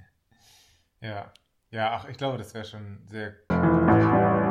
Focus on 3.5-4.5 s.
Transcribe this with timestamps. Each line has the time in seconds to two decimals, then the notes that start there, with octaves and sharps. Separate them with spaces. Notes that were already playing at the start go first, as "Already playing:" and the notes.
Already playing: F1 F3
3.63 E3
3.88 A1
4.13 G3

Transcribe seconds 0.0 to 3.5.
ja, ja, ach, ich glaube, das wäre schon sehr